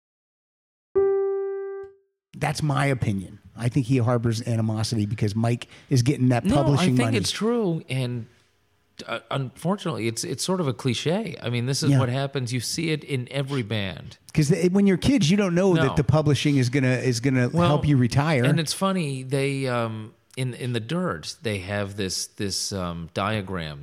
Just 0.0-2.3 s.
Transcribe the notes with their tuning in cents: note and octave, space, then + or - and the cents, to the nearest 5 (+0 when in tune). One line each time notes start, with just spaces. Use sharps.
G4 +0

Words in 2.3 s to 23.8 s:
That's my opinion. I think he harbors animosity because Mike is getting that No, I think money. it's true, and uh, unfortunately, it's it's sort of a cliche. I mean, this is Yeah. what happens. You see it in every band. because when you're kids, you don't know No. that the publishing is gonna is gonna help you retire. And it's funny they um, in in the dirt they have this this um, diagram